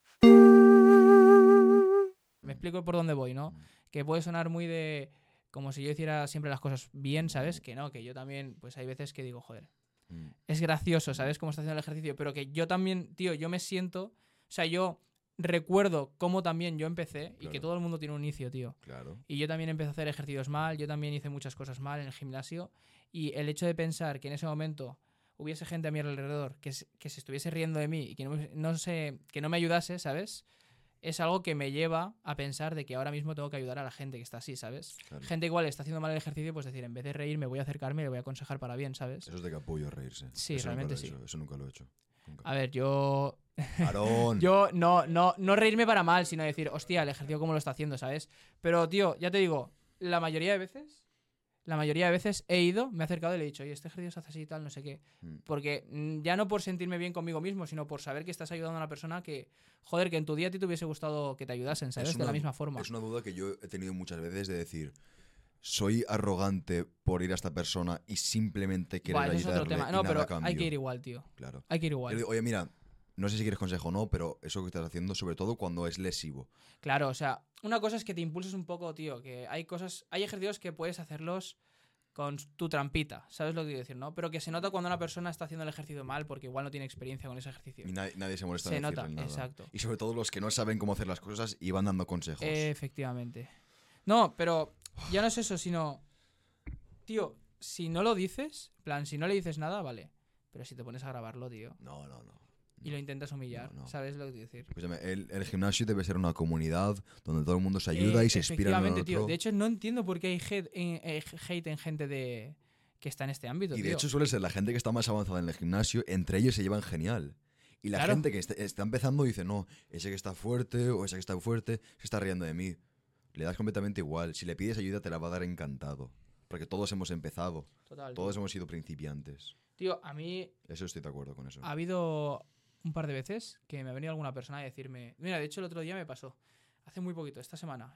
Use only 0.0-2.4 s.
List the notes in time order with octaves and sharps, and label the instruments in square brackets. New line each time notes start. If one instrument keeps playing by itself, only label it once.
[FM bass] A#3 [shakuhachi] G4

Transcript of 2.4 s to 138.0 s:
Mm. Me explico por dónde voy, ¿no? Que puede sonar muy de, como si yo hiciera siempre las cosas bien, ¿sabes? Que no, que yo también, pues hay veces que digo, joder, Mm. es gracioso, ¿sabes? Cómo está haciendo el ejercicio, pero que yo también, tío, yo me siento, o sea, yo recuerdo cómo también yo empecé y que todo el mundo tiene un inicio, tío. Claro. Y yo también empecé a hacer ejercicios mal, yo también hice muchas cosas mal en el gimnasio y el hecho de pensar que en ese momento hubiese gente a mi alrededor que, se- que se estuviese riendo de mí y que no, no sé, que no me ayudase, ¿sabes? Es algo que me lleva a pensar de que ahora mismo tengo que ayudar a la gente que está así, ¿sabes? Claro. Gente igual está haciendo mal el ejercicio, pues decir, en vez de reír, me voy a acercarme y le voy a aconsejar para bien, ¿sabes? Eso es de capullo reírse. Sí, Eso realmente sí. Eso nunca lo he hecho. Nunca. A ver, yo Aarón. Yo no, no, no reírme para mal, sino decir, hostia, el ejercicio cómo lo está haciendo, ¿sabes? Pero, tío, ya te digo, la mayoría de veces, la mayoría de veces he ido, me he acercado y le he dicho, oye, este ejercicio se hace así y tal, no sé qué. Mm. Porque mm, ya no por sentirme bien conmigo mismo, sino por saber que estás ayudando a una persona que, joder, que en tu día a ti te hubiese gustado que te ayudasen, ¿sabes? Es de la misma forma. Es una duda que yo he tenido muchas veces de decir, soy arrogante por ir a esta persona y simplemente querer Buah, ese es ayudarle otro tema. y No, nada pero hay que ir igual, tío. Claro. Hay que ir igual. digo, Oye, mira, no sé si quieres consejo o no, pero eso que estás haciendo, sobre todo cuando es lesivo. Claro, o sea, una cosa es que te impulses un poco, tío, que hay cosas, hay ejercicios que puedes hacerlos con tu trampita, ¿sabes lo que quiero decir, no? Pero que se nota cuando una persona está haciendo el ejercicio mal porque igual no tiene experiencia con ese ejercicio. Y nadie, nadie se molesta Se en nota, nada. exacto. Y sobre todo los que no saben cómo hacer las cosas y van dando consejos. Efectivamente. No, pero ya no es eso, sino, tío, si no lo dices, en plan, si no le dices nada, vale. Pero si te pones a grabarlo, tío, No, no, no. Y lo intentas humillar, No, no. ¿sabes lo que quiero decir? Escúchame, el, el gimnasio debe ser una comunidad donde todo el mundo se ayuda Eh, y se inspira en el otro. tío. De hecho, no entiendo por qué hay hate en, eh, hate en gente de que está en este ámbito, y de tío. hecho suele ser la gente que está más avanzada en el gimnasio, entre ellos se llevan genial. Y la Claro. gente que este- está empezando dice, no, ese que está fuerte o ese que está fuerte se está riendo de mí. Le das completamente igual. Si le pides ayuda te la va a dar encantado. Porque todos hemos empezado. Total, tío. Todos hemos sido principiantes. Tío, a mí Eso estoy de acuerdo con eso. ha habido un par de veces que me ha venido alguna persona a decirme. Mira, de hecho, el otro día me pasó. Hace muy poquito, esta semana.